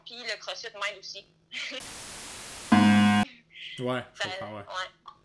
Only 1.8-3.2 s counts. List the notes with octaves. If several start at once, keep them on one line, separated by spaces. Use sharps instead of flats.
G#2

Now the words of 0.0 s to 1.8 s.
Puis le crossfit m'aide aussi.